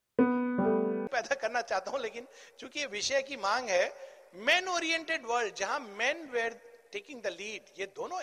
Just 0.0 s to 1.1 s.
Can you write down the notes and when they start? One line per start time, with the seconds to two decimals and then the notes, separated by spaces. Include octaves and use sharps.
0.19 B3
0.58 G3
0.65 A3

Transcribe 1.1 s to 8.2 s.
पैदा करना चाहता हूँ, लेकिन चूँकि विषय की मांग है मैन ओरिएंटेड वर्ल्ड जहाँ man were taking the lead ये दोनों